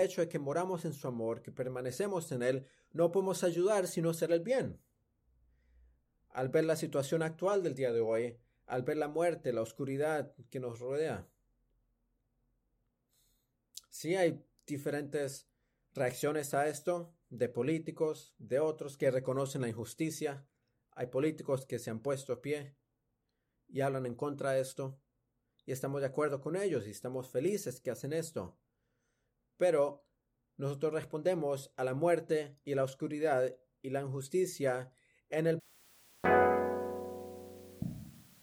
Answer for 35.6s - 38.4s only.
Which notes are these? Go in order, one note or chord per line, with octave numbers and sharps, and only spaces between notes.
F#2 G#3 B3 E4 G#4 F#5